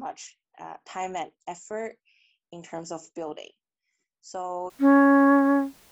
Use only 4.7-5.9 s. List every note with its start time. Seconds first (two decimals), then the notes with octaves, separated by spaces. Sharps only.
4.80 C#4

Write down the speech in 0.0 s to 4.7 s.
much uh, time and effort in terms of building. So